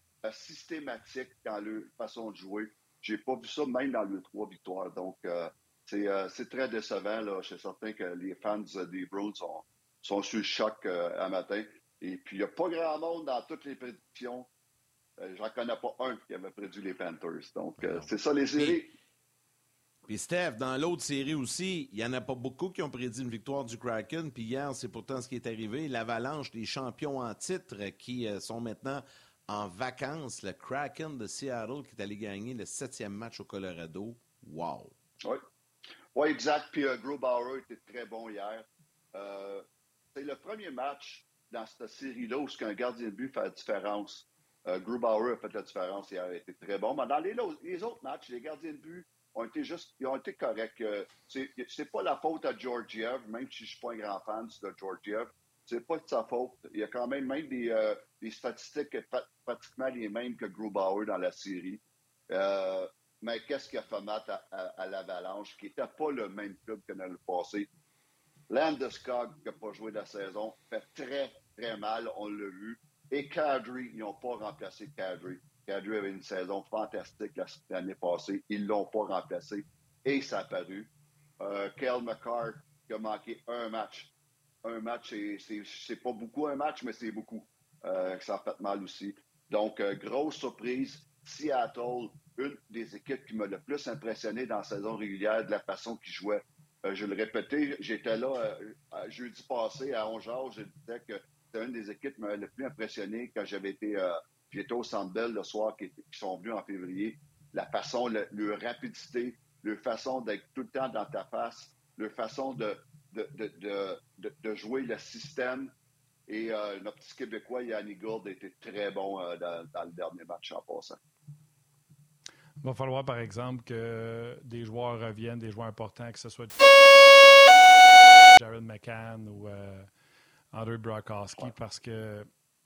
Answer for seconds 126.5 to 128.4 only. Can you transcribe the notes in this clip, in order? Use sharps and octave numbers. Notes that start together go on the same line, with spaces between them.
C#5
F#5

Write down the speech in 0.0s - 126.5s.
euh, systématique dans leur façon de jouer. J'ai pas vu ça même dans les trois victoires. Donc, c'est très décevant. Là. Je suis certain que les fans des Browns sont, sont sur le choc à matin. Et puis, il n'y a pas grand monde dans toutes les prédictions. J'en connais pas un qui avait prédit les Panthers. Donc, c'est ça les séries. Puis Steph, dans l'autre série aussi, il n'y en a pas beaucoup qui ont prédit une victoire du Kraken. Puis hier, c'est pourtant ce qui est arrivé. L'avalanche des champions en titre qui euh, sont maintenant en vacances. Le Kraken de Seattle qui est allé gagner le septième match au Colorado. Wow! Oui, oui exact. Puis uh, Grubauer était très bon hier. Euh, c'est le premier match dans cette série-là où un gardien de but fait la différence. Euh, Grubauer a fait la différence hier. Il était très bon. Mais dans les, autres matchs, les gardiens de but ont été juste, ils ont été corrects. Euh, c'est pas la faute à Georgiev, même si je suis pas un grand fan de Georgiev. C'est pas sa faute. Il y a quand même même des, euh, des statistiques pratiquement les mêmes que Grubauer dans la série. Mais qu'est-ce qui a fait mal à, l'Avalanche, qui n'était pas le même club que dans le passé. Landeskog, qui n'a pas joué de la saison, fait très, très mal, on l'a vu. Et Kadri, ils n'ont pas remplacé Kadri. Kadri avait une saison fantastique l'année passée. Ils ne l'ont pas remplacé et ça a paru. Euh, Kel McCart qui a manqué un match. Un match, c'est pas beaucoup un match, mais c'est beaucoup. Euh, ça a fait mal aussi. Donc, euh, grosse surprise. Seattle, une des équipes qui m'a le plus impressionné dans la saison régulière de la façon qu'ils jouaient. Euh, je le répétais, j'étais là euh, jeudi passé à 11 je disais que c'était une des équipes qui m'a le plus impressionné quand j'avais été, euh, au Centre Bell le soir, qui, sont venus en février. La façon, leur rapidité, leur façon d'être tout le temps dans ta face, leur façon de, jouer le système. Et notre petit Québécois, Yannick Gould, était très bon dans, dans, le dernier match en passant. Il va falloir, par exemple, que des joueurs reviennent, des joueurs importants, que ce soit